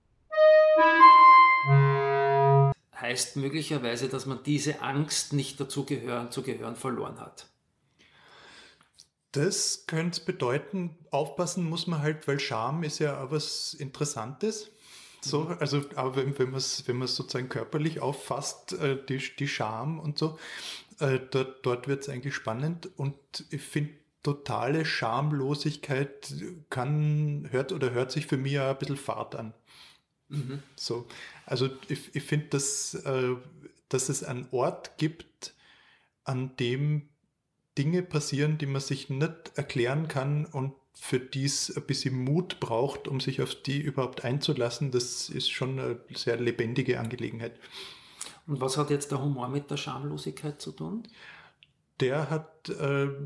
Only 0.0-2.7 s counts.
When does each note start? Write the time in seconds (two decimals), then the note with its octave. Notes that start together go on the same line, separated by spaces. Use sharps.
0.33 D#5
0.78 E4
1.00 C6
1.66 C#3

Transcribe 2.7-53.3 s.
heißt möglicherweise, dass man diese Angst, nicht dazugehören, zu gehören, verloren hat. Das könnte bedeuten, aufpassen muss man halt, weil Scham ist ja auch was Interessantes. So, mhm. also, aber wenn, wenn man es wenn man's sozusagen körperlich auffasst, äh, die, die Scham und so, äh, dort, dort wird es eigentlich spannend und ich finde, totale Schamlosigkeit kann, hört oder hört sich für mich ja ein bisschen Fahrt an. Mhm. So, also ich, ich finde, dass, äh, dass es einen Ort gibt, an dem Dinge passieren, die man sich nicht erklären kann und für die es ein bisschen Mut braucht, um sich auf die überhaupt einzulassen, das ist schon eine sehr lebendige Angelegenheit. Und was hat jetzt der Humor mit der Schamlosigkeit zu tun? Der hat äh,